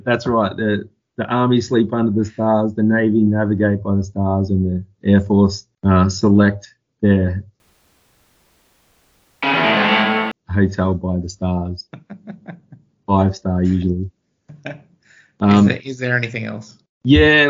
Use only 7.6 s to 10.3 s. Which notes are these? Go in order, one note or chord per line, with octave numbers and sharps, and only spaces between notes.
C#3
E2
A2
G#2
A2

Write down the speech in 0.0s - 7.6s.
that's right. The the army sleep under the stars, the navy navigate by the stars, and the air force uh, select their